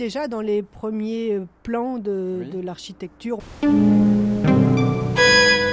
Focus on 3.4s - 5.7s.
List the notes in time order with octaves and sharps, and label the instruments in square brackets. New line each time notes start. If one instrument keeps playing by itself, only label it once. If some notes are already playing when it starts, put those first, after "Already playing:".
[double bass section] F2 A#2 G#3 [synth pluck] D4
[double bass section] F#2 B2 D3 [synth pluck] D#3 G3 C4
[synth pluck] D6
[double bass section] G#2 [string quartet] B4 G#6